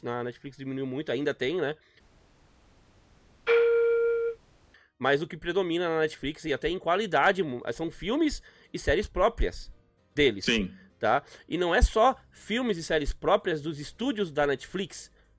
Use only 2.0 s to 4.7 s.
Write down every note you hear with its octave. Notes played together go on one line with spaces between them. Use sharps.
A#4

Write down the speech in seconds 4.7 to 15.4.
Mas o que predomina na Netflix e até em qualidade são filmes e séries próprias deles. Sim. Tá? E não é só filmes e séries próprias dos estúdios da Netflix.